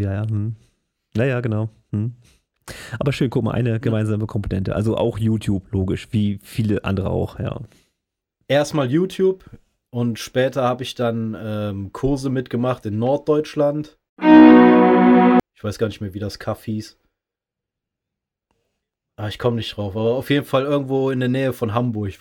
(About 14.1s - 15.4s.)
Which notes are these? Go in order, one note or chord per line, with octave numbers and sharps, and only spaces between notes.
F#3 B3 D#4